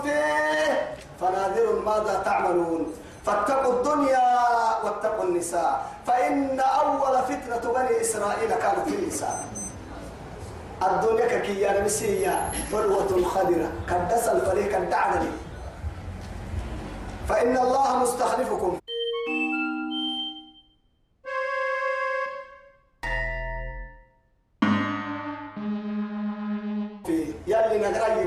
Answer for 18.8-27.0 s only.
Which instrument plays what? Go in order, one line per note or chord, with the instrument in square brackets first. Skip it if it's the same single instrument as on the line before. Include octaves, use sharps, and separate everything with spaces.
[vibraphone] A#4 [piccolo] G7
[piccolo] C#6
[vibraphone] B3 D#4 G5 [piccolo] E7
[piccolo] F6
G7
[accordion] C5 C#5
[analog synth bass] E1 [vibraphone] C5 E5 [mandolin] A#5 [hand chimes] A6 B6
[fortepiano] G#2 [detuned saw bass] D4
[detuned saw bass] G#3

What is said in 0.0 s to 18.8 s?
فيه. فناظر ماذا تعملون. فاتقوا الدنيا واتقوا النساء. فإن أول فتنة بني إسرائيل كانت في النساء. الدنيا ككيانا مسيا حلوة خضرة كدس الفريق الدعدلي فإن الله مستخلفكم